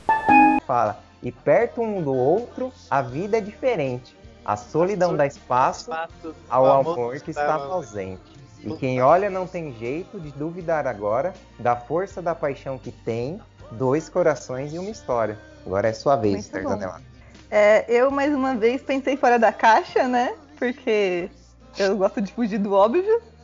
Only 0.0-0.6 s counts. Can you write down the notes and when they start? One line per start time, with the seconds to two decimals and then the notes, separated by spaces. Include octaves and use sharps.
0.09 A5
0.29 C4 D#4 G#5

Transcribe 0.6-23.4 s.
fala, e perto um do outro, a vida é diferente. A solidão dá espaço ao amor que estava ausente. E quem olha não tem jeito de duvidar agora da força da paixão que tem, dois corações e uma história. Agora é sua vez, Muito. É, eu, mais uma vez, pensei fora da caixa, né? Porque eu gosto de fugir do óbvio.